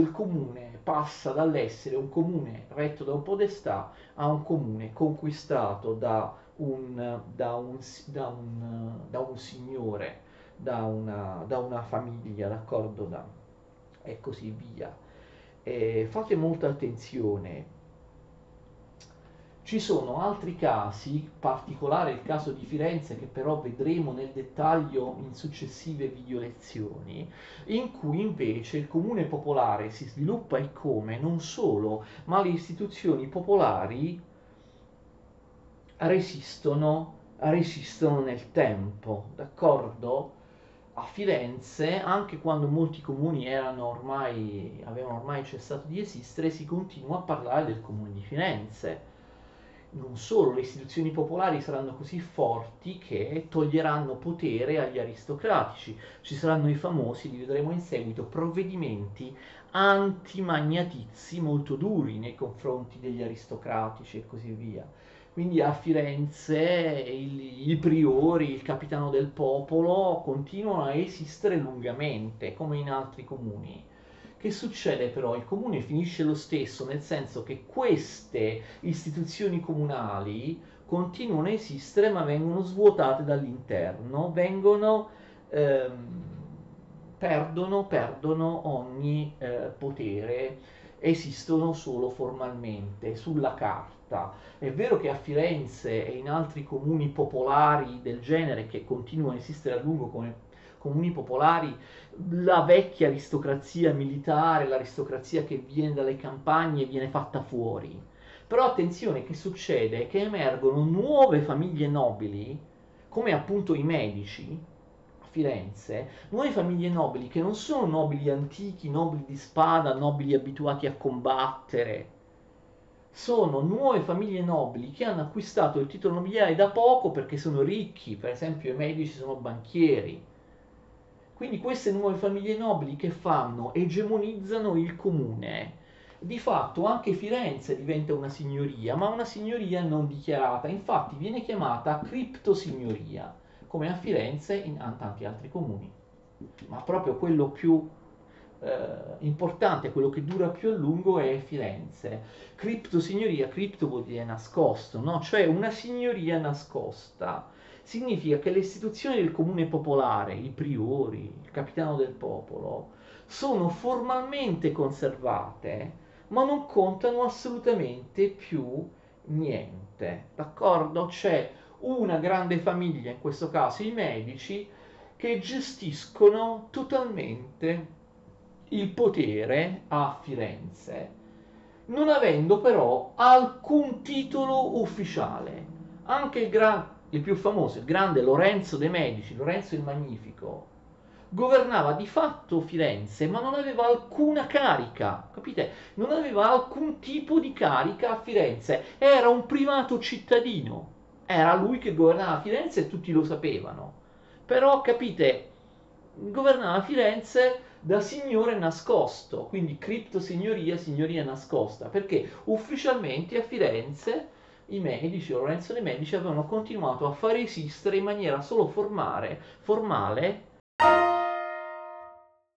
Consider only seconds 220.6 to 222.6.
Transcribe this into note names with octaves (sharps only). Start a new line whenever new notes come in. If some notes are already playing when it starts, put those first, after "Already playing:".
F4 D#5 A#5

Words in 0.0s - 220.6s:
il comune passa dall'essere un comune retto da un podestà a un comune conquistato da un, da un, da un, da un signore da una, da una famiglia, d'accordo? Da, e così via. E fate molta attenzione. Ci sono altri casi, particolare il caso di Firenze che però vedremo nel dettaglio in successive video lezioni, in cui invece il comune popolare si sviluppa e come non solo, ma le istituzioni popolari resistono, resistono nel tempo, d'accordo? A Firenze, anche quando molti comuni ormai, avevano ormai cessato di esistere, si continua a parlare del comune di Firenze. Non solo, le istituzioni popolari saranno così forti che toglieranno potere agli aristocratici. Ci saranno i famosi, li vedremo in seguito, provvedimenti antimagnatizi molto duri nei confronti degli aristocratici e così via quindi a Firenze il, i priori, il capitano del popolo continuano a esistere lungamente, come in altri comuni. Che succede però? Il comune finisce lo stesso, nel senso che queste istituzioni comunali continuano a esistere ma vengono svuotate dall'interno, vengono, ehm, perdono, perdono ogni eh, potere, esistono solo formalmente, sulla carta. È vero che a Firenze e in altri comuni popolari del genere che continuano a esistere a lungo come comuni popolari, la vecchia aristocrazia militare, l'aristocrazia che viene dalle campagne viene fatta fuori. Però attenzione, che succede? Che emergono nuove famiglie nobili, come appunto i medici, Firenze, nuove famiglie nobili che non sono nobili antichi, nobili di spada, nobili abituati a combattere, sono nuove famiglie nobili che hanno acquistato il titolo nobiliare da poco perché sono ricchi, per esempio i medici sono banchieri. Quindi queste nuove famiglie nobili che fanno? Egemonizzano il comune. Di fatto anche Firenze diventa una signoria, ma una signoria non dichiarata, infatti viene chiamata criptosignoria, come a Firenze e in tanti altri comuni. Ma proprio quello più eh, importante, quello che dura più a lungo è Firenze. Cripto signoria, cripto vuol dire nascosto, no? cioè una signoria nascosta. Significa che le istituzioni del comune popolare, i priori, il capitano del popolo, sono formalmente conservate, ma non contano assolutamente più niente. D'accordo? C'è una grande famiglia, in questo caso i medici, che gestiscono totalmente il potere a Firenze, non avendo però alcun titolo ufficiale. Anche il, gra- il più famoso, il grande Lorenzo de' Medici, Lorenzo il Magnifico, governava di fatto Firenze, ma non aveva alcuna carica, capite? Non aveva alcun tipo di carica a Firenze, era un privato cittadino, era lui che governava Firenze e tutti lo sapevano. Però capite, governava Firenze da signore nascosto, quindi criptosignoria, signoria nascosta, perché ufficialmente a Firenze i medici, Lorenzo dei Medici, avevano continuato a far esistere in maniera solo formale, formale